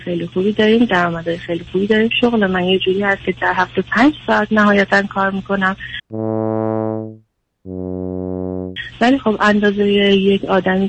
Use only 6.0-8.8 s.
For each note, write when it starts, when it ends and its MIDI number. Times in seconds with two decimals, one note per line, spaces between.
6.12 7.16 45
7.67 8.72 42